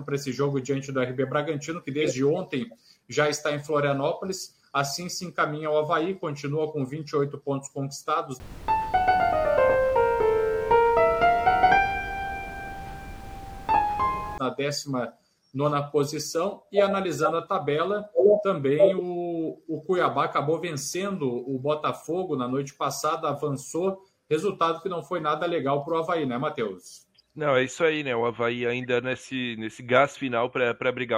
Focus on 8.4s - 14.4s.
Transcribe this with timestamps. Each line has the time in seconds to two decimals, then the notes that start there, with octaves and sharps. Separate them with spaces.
8.68 A5
8.94 F#5
9.08 F#5
9.20 F5
9.32 D#5
9.45 D5
9.58 C5
9.69 C5
9.96 A#4
10.20 A4
10.71 A#4
10.97 E5
11.21 F5
11.46 F#5
11.63 F#5
11.71 G5
13.69 A5
13.74 G#5
13.99 C6